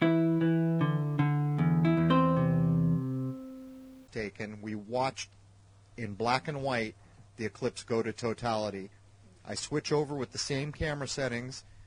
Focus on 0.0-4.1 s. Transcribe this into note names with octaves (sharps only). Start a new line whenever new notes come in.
E3 E4
E3
D3
D3
E2
E4
E2
C4 C5
C3